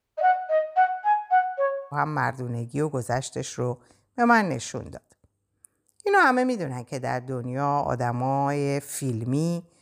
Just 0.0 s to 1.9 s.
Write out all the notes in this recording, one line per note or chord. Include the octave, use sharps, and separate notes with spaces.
D#5
F#5
D#5
F#5
G#5
F#5
C#5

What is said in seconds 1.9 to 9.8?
هم مردونگی و گذشتش رو به من نشون داد. اینو همه می‌دونن که در دنیا آدمای فیلمی